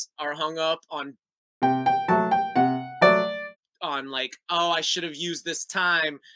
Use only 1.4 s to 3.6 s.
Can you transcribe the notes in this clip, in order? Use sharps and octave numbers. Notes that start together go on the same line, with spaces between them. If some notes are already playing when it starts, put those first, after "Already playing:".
C3 G5
G5
F#3 A3 A5
G5
C3 F#5
F#3 A3 D5